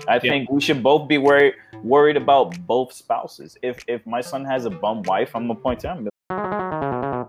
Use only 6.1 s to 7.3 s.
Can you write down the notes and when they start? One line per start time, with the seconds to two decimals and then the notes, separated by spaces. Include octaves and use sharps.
6.30 F#3
6.38 G#3
6.44 F#3
6.52 G#3
6.59 F#3
6.72 D#3
6.82 C#3
6.92 B2
7.03 C#3
7.13 B2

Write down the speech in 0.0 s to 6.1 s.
I think we should both be worried worried about both spouses. If if my son has a bum wife, I'm gonna point to him and be